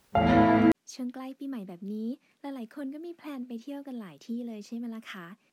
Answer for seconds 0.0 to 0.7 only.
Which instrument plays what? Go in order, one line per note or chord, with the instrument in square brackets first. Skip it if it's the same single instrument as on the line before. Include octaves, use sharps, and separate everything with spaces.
[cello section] A2 E3 B3 E4 [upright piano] F5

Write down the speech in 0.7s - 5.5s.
ช่วงใกล้ปีใหม่แบบนี้หลายๆ คนก็มีแพลนไปเที่ยวกันหลายที่เลยใช่ไหมล่ะคะ